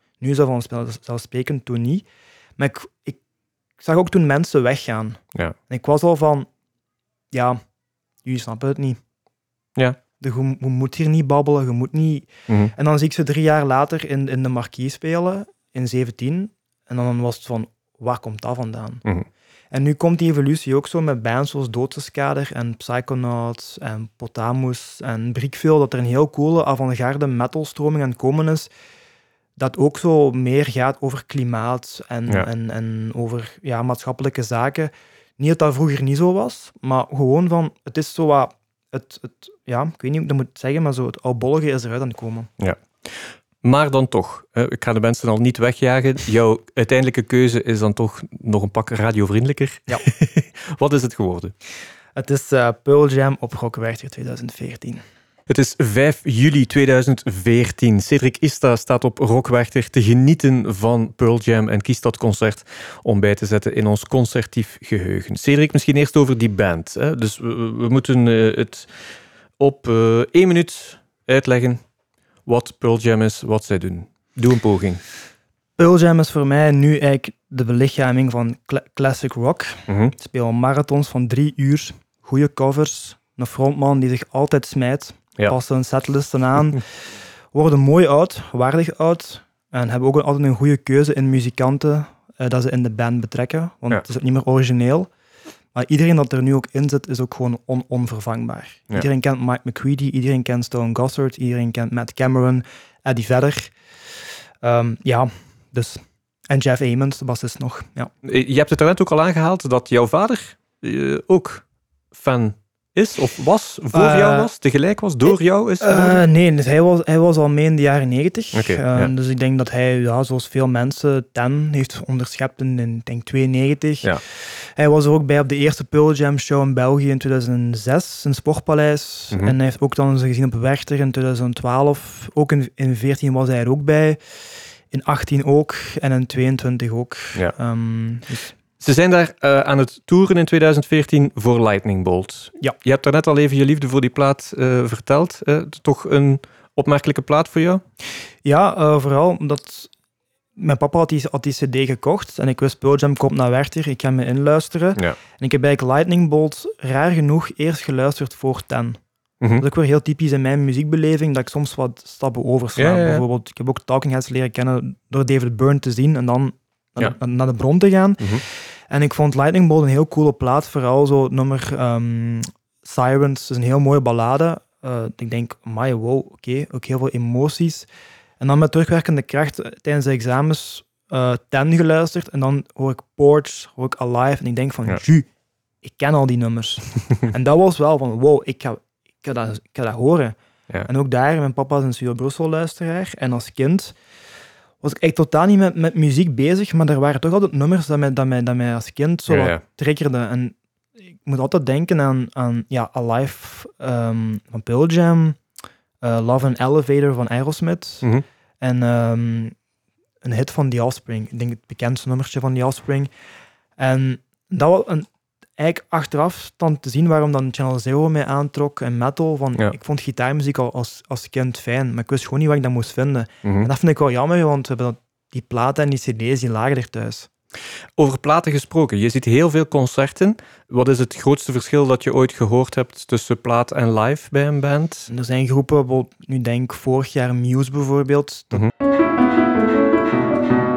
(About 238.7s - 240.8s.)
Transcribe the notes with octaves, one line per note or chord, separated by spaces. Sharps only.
C#4
E4
B3
E4
A3
C#4
E4
B2
D4
B2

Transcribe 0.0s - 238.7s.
Nu is dat vanzelfsprekend, toen niet. Maar ik, ik zag ook toen mensen weggaan. Ja. En ik was al van, ja, jullie snappen het niet. Ja. De, je, je moet hier niet babbelen, je moet niet... Mhm. En dan zie ik ze drie jaar later in, in de Marquis spelen, in 17. En dan was het van, waar komt dat vandaan? Mhm. En nu komt die evolutie ook zo met bands zoals Doodseskader en Psychonauts en Potamus en Brickville, dat er een heel coole avant-garde metalstroming aan het komen is, dat ook zo meer gaat over klimaat en, Ja. en, en over ja, maatschappelijke zaken. Niet dat dat vroeger niet zo was, maar gewoon van, het is zo wat, het, het, ja, ik weet niet hoe ik dat moet zeggen, maar zo het oudbollige is eruit aan het komen. Maar dan toch, ik ga de mensen al niet wegjagen. Jouw uiteindelijke keuze is dan toch nog een pak radiovriendelijker. Ja. Wat is het geworden? Het is eh, Pearl Jam op Rockwerchter 2014. Het is 5 juli 2014. Cedric Ista staat op Rockwerchter te genieten van Pearl Jam en kiest dat concert om bij te zetten in ons concertief geheugen. Cedric, misschien eerst over die band. Hè? Dus we, we moeten eh, het op eh, één minuut uitleggen wat Pearl Jam is, wat zij doen. Doe een poging. Pearl Jam is voor mij nu eigenlijk de belichaming van cla- classic rock. Mhm. Ik speel marathons van drie uur, goede covers, een frontman die zich altijd smijt, Ja. passen een setlisten aan, worden mooi oud, waardig oud en hebben ook altijd een goede keuze in muzikanten eh, dat ze in de band betrekken, want Ja. het is ook niet meer origineel. Maar iedereen dat er nu ook in zit, is ook gewoon on- onvervangbaar. Ja. Iedereen kent Mike McCready, iedereen kent Stone Gossard, iedereen kent Matt Cameron, Eddie Vedder. Ehm, ja, dus... En Jeff Ament, de bassist nog. Ja. Je hebt het daarnet ook al aangehaald dat jouw vader eh, ook fan is of was, voor Eh, jou was, tegelijk was, door jou is? Eh, nee, dus hij, was, hij was al mee in de jaren negentig. Oké, Eh, ja. Dus ik denk dat hij, ja, zoals veel mensen, Ten heeft onderschept in, in denk 92. Ja. Hij was er ook bij op de eerste Pearl Jam show in België in 2006, in Sportpaleis. Mhm. En hij heeft ook dan gezien op Werchter in 2012. Ook in, in 14 was hij er ook bij. In 18 ook en in 22 ook. Ja. Ehm, dus Ze zijn daar eh, aan het toeren in 2014 voor Lightning Bolt. Ja. Je hebt daarnet al even je liefde voor die plaat eh, verteld. Toch een opmerkelijke plaat voor jou? Ja, eh, vooral omdat mijn papa had die, had die cd gekocht en ik wist Pearl Jam komt naar Werchter, ik ga me inluisteren. Ja. En ik heb eigenlijk Lightning Bolt raar genoeg eerst geluisterd voor Ten. Mhm. Dat is ook weer heel typisch in mijn muziekbeleving, dat ik soms wat stappen oversla. Ja, ja, ja. Bijvoorbeeld, ik heb ook Talking Heads leren kennen door David Byrne te zien en dan naar, Ja. naar de bron te gaan. Mhm. En ik vond Lightning Bolt een heel coole plaat, vooral zo het nummer ehm, Sirens, is een heel mooie ballade. Eh, ik denk, my wow, oké, ook heel veel emoties. En dan met terugwerkende kracht eh, tijdens de examens eh Ten geluisterd en dan hoor ik Porch, hoor ik Alive en ik denk van, Ja. ju, ik ken al die nummers. en dat was wel van, wow, ik ga, ik ga, dat, ik ga dat horen. Ja. En ook daar, mijn papa is een Studio Brussel luisteraar en als kind was ik eigenlijk totaal niet met, met muziek bezig, maar er waren toch altijd nummers dat mij, dat mij, dat mij als kind zo Ja, wat ja. triggerde. En ik moet altijd denken aan, aan ja, Alive ehm, van Pearl Jam, eh, Love and Elevator van Aerosmith Mhm. en ehm, een hit van The Offspring. Ik denk het bekendste nummertje van The Offspring. En dat was eigenlijk achteraf dan te zien waarom dan Channel Zero mij aantrok en metal. Van, Ja. Ik vond gitaarmuziek al als, als kind fijn, maar ik wist gewoon niet waar ik dat moest vinden. Mhm. En dat vind ik wel jammer, want we hebben dat, die platen en die cd's, die lagen er thuis. Over platen gesproken, je ziet heel veel concerten. Wat is het grootste verschil dat je ooit gehoord hebt tussen plaat en live bij een band? Er zijn groepen, nu denk vorig jaar Muse bijvoorbeeld, dat, Mhm.